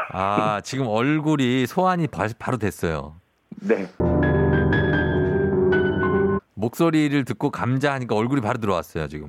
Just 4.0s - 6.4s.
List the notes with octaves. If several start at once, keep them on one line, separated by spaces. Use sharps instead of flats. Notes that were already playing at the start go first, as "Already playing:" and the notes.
Already playing: E1 F3
D3
G#6
G3
D#2 G6
E1 G#6
D3 G6
F#2
G3
F#2
D#3 F#6
F#2
C6
G3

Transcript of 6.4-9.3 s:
목소리를 듣고 감자 하니까 얼굴이 바로 들어왔어요, 지금.